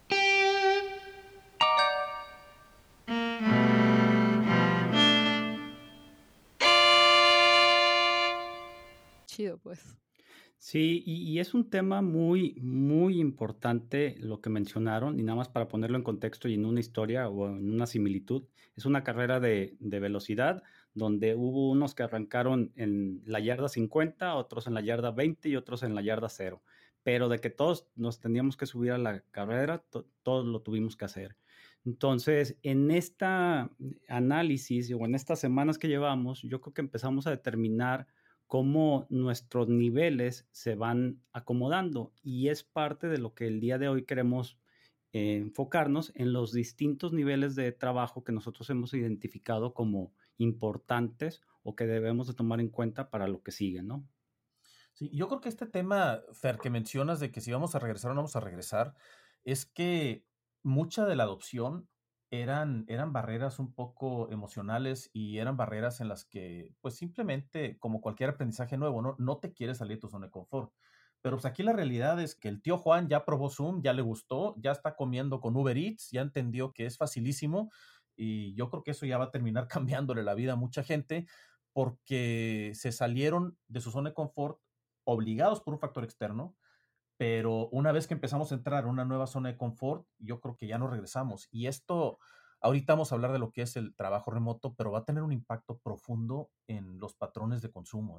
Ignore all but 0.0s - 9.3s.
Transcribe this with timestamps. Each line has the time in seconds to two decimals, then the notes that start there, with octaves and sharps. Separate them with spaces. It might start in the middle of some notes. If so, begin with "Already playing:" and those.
0.12 G4
1.61 D#5 F#5 A#5 D6
1.77 D5 F#5 G6
3.09 A#3
3.42 B2 G3 A3
4.44 B2 F3 G3
4.89 A3 D4
6.60 F4 D5